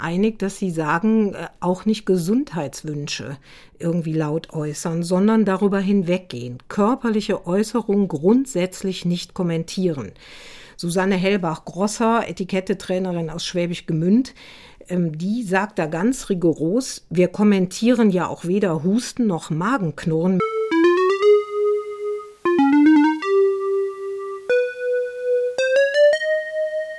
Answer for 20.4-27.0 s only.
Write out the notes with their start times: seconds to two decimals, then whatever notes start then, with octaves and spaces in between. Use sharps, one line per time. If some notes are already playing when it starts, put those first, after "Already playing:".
Already playing: A4
20.71 E4
20.84 F4
20.97 F#4
21.10 G4
21.22 G#4
22.45 F4
22.59 C#4
22.73 D4
22.86 D#4
22.96 D4
23.04 D#4
23.22 G4
24.50 B4
25.58 C5
25.76 C#5
25.94 D5
26.13 D#5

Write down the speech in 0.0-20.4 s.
einig, dass sie sagen, äh, auch nicht Gesundheitswünsche irgendwie laut äußern, sondern darüber hinweggehen. Körperliche Äußerungen grundsätzlich nicht kommentieren. Susanne Hellbach-Grosser, Etikettetrainerin aus Schwäbisch Gemünd, ähm, die sagt da ganz rigoros, wir kommentieren ja auch weder Husten noch Magenknurren